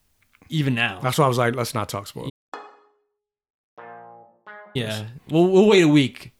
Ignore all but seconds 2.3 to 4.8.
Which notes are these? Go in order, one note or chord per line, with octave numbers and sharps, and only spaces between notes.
G#4
A#2 F3
G#3